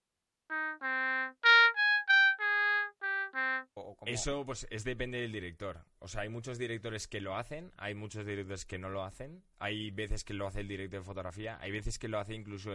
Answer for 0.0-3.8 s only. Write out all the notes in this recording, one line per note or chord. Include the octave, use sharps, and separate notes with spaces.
D#4
C4
A#4
G#5
G5
G#4
G4
C4